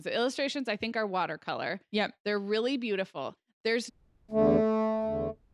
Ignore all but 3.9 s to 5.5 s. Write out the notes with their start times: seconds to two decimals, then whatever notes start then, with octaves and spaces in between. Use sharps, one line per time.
4.31 E2 D3 A3
5.03 E2 D3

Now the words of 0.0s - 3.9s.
The illustrations I think are watercolor. Yep. They're really beautiful. There's